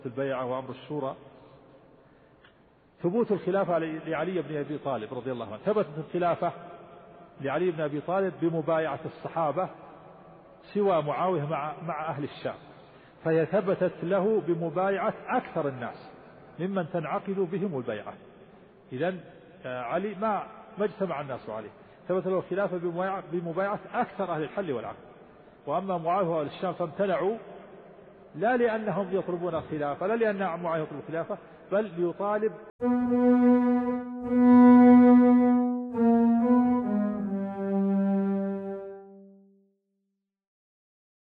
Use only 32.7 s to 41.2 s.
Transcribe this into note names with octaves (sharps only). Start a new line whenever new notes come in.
B3
B3
B3
A#3
B3
G#3
G3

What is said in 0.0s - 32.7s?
البيعة وأمر الشورى. ثبوت الخلافة لعلي بن أبي طالب رضي الله عنه. ثبتت الخلافة لعلي بن أبي طالب بمبايعة الصحابة سوى معاوية مع, مع أهل الشام. فهي ثبتت له بمبايعة أكثر الناس ممن تنعقد بهم البيعة. إذا آه، علي ما ما اجتمع الناس عليه. ثبت له الخلافة بمبايعة أكثر أهل الحل والعقد. وأما معاوية وأهل الشام فامتنعوا لا لأنهم يطلبون الخلافة لا لأن معاوية يطلب الخلافة بل ليطالب